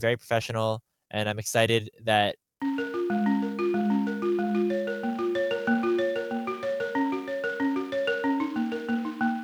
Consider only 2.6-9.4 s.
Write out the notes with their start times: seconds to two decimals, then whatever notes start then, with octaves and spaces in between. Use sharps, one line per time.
2.62 C#4
2.78 A#4
2.94 F4
3.10 G#3
3.26 C#4
3.42 A#4
3.59 F4
3.74 G#3
3.90 C#4
4.07 A#4
4.22 F4
4.39 G#3
4.55 F4
4.70 C#5
4.87 A#4
5.03 A#3
5.19 F4
5.35 C#5
5.51 A#4
5.67 A#3
5.83 F4
5.99 C#5
6.16 A#4
6.31 A#3
6.47 F#4
6.63 C#5
6.80 A#4
6.95 C#4
7.12 F#4
7.28 C#5
7.44 A#4
7.60 C#4
7.76 F#4
7.92 C#5
8.07 A#4
8.24 C#4
8.40 D#4
8.56 A#3
8.72 A#4
8.89 A#3
9.05 D#4
9.21 A#3